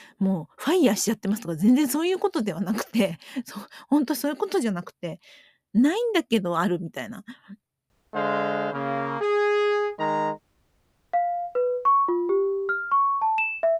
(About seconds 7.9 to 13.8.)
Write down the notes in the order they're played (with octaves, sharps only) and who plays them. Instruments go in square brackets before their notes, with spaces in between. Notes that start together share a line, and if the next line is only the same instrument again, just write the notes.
[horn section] D3 G#3 C5 F5
C#3 A#3
G#4
D#3 G#3 A#5
[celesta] F5
B4
C#6
F4
G4
F6
C#6
A5
E7
E5